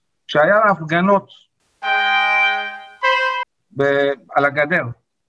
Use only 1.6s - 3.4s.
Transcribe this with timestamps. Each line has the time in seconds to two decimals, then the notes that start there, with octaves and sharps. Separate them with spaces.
1.82 G#3 G5
3.03 C5 B5